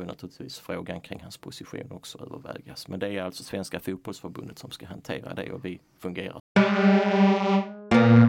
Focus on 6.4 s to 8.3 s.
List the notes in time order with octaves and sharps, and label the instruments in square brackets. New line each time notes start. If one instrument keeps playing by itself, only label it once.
[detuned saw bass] G3 [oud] G#3
[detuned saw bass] A#2 [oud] A#3 B3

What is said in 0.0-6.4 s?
ju naturligtvis frågan kring hans position också övervägas. Men det är alltså Svenska fotbollsförbundet som ska hantera det och vi fungerar